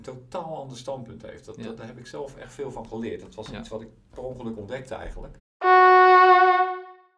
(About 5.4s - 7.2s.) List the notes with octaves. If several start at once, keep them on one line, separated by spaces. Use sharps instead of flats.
F#4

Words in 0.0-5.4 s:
totaal ander standpunt heeft. Dat, Daar heb ik zelf echt veel van geleerd. Dat was iets wat ik per ongeluk ontdekte eigenlijk.